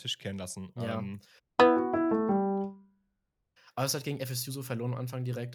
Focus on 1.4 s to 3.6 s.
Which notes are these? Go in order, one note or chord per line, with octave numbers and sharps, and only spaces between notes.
B3 E4
F#4
E4
A3
G3